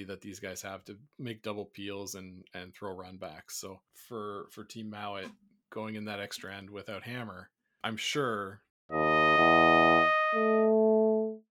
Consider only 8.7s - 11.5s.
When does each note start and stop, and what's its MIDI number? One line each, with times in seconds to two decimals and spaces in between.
8.92 9.34 39
8.92 10.70 75
9.38 10.02 40
10.35 11.34 57